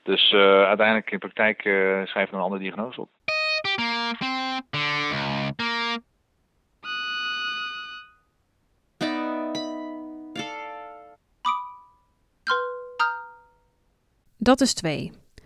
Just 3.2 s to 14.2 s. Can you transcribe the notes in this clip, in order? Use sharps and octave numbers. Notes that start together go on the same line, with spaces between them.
D#5
G4
A#3
C4
D3
C#2
A#3
D#6 F#6
B3 D#4 D5 E5
B5
A4 D5 F5
B5 D6 D#6 D7
B4 C6 F6 G6
A#5 D#6 F6 G6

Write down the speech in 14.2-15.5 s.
Dat is twee.